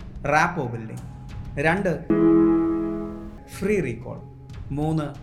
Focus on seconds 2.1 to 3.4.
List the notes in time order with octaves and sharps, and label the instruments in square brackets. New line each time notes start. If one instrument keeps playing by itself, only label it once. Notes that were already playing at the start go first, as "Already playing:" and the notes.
Already playing: [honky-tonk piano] E3 G#3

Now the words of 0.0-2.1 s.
റാപ്പോ ബിൽഡിംഗ് രണ്ട്